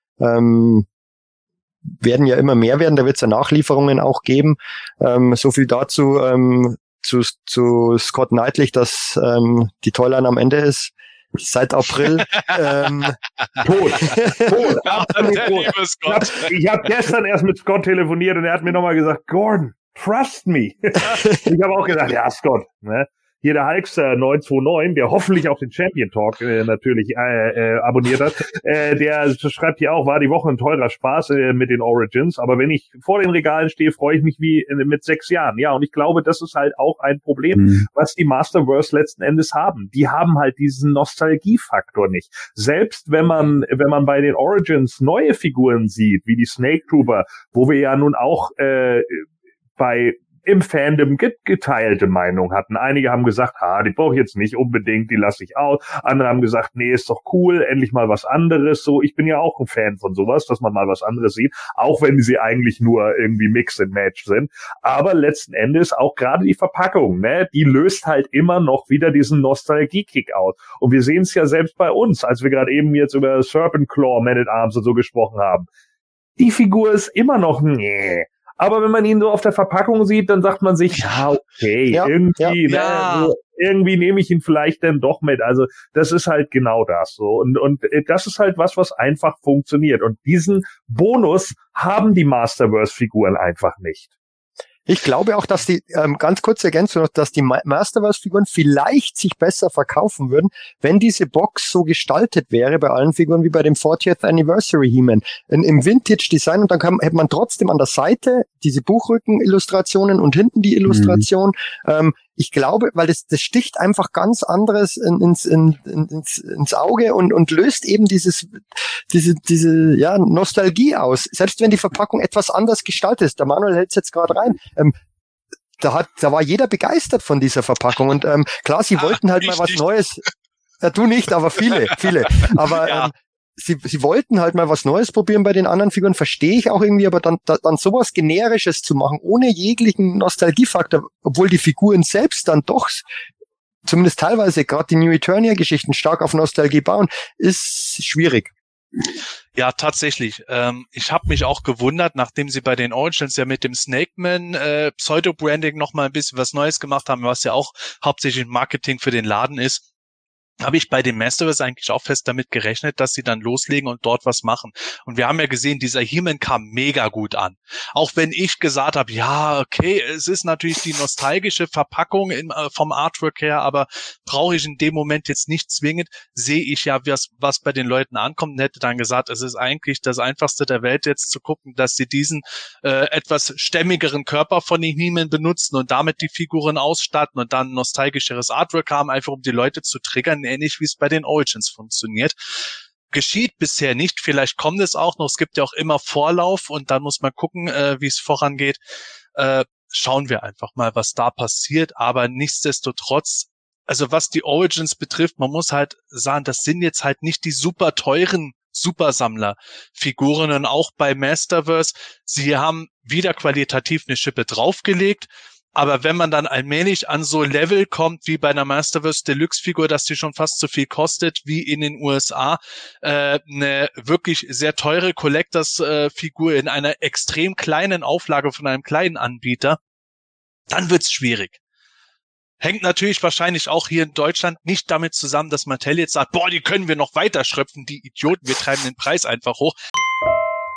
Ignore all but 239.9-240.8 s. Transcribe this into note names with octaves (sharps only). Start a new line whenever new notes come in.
C6 C7
D#5 E5